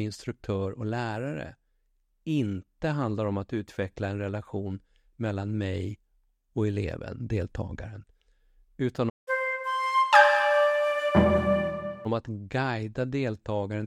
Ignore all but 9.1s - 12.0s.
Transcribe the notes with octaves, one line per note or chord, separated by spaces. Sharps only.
C5
C6
D5 G#5 D6 G6
E2 B2 G3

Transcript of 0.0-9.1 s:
instruktör och lärare inte handlar om att utveckla en relation mellan mig och eleven, deltagaren, utan